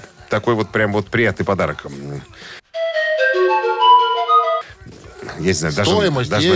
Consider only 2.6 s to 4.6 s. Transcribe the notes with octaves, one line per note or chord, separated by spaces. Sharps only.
E5
D#5
C5
F#4
A5
A#4
B5
A#4
F5
D#6
E5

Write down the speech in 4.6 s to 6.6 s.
Я не знаю, даже, Стоимость даже есть?